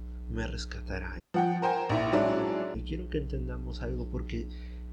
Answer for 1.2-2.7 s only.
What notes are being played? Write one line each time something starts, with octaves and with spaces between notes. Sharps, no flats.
F3 F#5 G5
A#4 C5 G5 G#5
A#1 E4
F#3 G#3 C#4 D4 E4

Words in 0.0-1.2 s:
me rescatará.